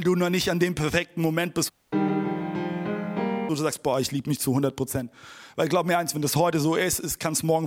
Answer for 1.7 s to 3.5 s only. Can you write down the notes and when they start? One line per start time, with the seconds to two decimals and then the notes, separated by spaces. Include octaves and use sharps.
1.92 D#3 G3
2.08 D#3 G3
2.24 F3
2.39 F3
2.55 F3
2.85 F3 G#3
3.16 G3 A#3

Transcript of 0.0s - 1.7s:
du noch nicht an dem perfekten Moment bist,